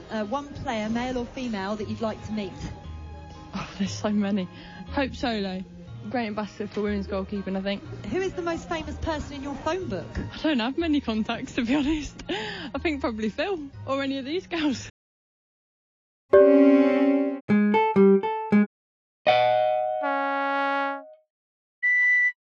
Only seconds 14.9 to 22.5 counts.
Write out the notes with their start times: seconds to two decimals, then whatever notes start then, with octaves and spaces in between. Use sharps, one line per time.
16.33 C4 C#4 G4 D5
17.50 G#3
17.74 A4
17.96 G3
18.23 A4
18.52 G#3
19.27 D#5 F#5
20.04 C#4
21.83 B6